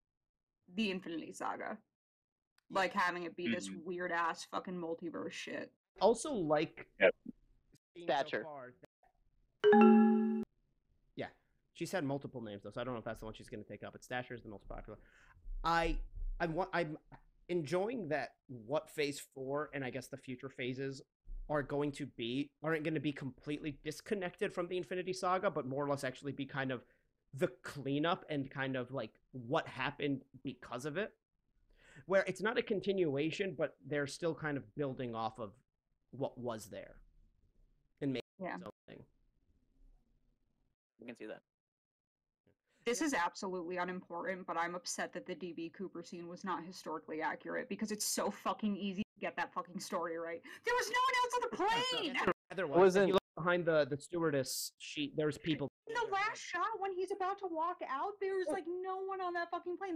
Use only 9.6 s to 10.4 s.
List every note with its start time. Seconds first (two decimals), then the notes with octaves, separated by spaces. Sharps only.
9.64 G#4
9.72 A3
9.81 F#4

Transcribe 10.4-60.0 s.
yeah, she's had multiple names though, so I don't know if that's the one she's going to take up. But Stature is the most popular. I I want I'm enjoying that what Phase Four and I guess the future phases are going to be aren't going to be completely disconnected from the Infinity Saga, but more or less actually be kind of the cleanup and kind of like what happened because of it. Where it's not a continuation, but they're still kind of building off of what was there and making Yeah. its own thing. We can see that. This is absolutely unimportant, but I'm upset that the DB Cooper scene was not historically accurate because it's so fucking easy to get that fucking story right. There was no one else on the plane! There was. If wasn't- you look behind the the stewardess sheet, there's people. In the last shot, when he's about to walk out, there's oh. like no one on that fucking plane.